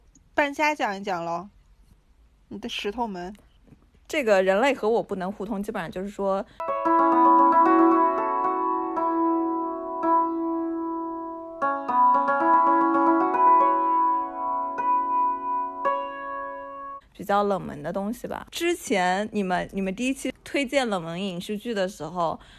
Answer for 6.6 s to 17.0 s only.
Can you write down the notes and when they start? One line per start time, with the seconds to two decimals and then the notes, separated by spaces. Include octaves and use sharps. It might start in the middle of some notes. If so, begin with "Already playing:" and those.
Already playing: B4 E5
6.68 C#5
6.85 E4
6.99 C#4
7.12 B3
7.25 C#4
7.38 C#4
7.52 E4
7.65 F#4
7.79 E4
7.91 F#4
8.18 A4
8.44 F#4
8.96 E4
10.03 E4
11.62 C#4
11.88 B3
12.14 C#4
12.28 C#4
12.40 E4
12.53 E4
12.66 C#4
12.81 C#4
12.94 C#4
13.06 E4
13.20 F#4
13.34 B4
13.47 B4
13.60 C#5
14.78 B4
15.85 C#5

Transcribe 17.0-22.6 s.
比较冷门的东西吧。之前你们你们第一期推荐冷门影视剧的时候，